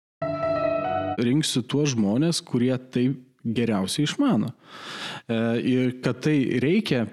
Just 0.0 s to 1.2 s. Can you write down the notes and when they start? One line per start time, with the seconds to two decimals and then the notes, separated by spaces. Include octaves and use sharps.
0.21 D3 E5
0.43 E5
0.50 D3
0.56 D#5
0.63 E5
0.78 G2
0.84 F#5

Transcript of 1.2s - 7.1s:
rinksiu tuos žmonės, kurie taip geriausiai išmano. E, ir kad tai reikia